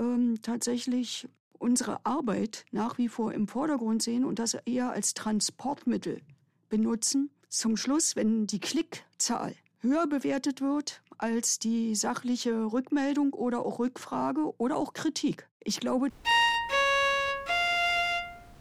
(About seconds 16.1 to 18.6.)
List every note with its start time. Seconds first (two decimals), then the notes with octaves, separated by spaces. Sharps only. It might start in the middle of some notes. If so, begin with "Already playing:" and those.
16.26 A#5
16.70 C#5
17.47 F5